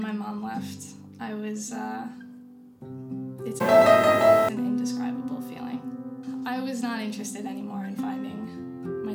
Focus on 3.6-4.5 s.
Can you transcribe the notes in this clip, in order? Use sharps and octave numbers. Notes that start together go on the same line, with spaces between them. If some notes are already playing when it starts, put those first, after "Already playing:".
Already playing: B2 F#3 A3 C5
E5
E5
D#5
D#5
E5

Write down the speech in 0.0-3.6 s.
my mom left, I was, uh, it's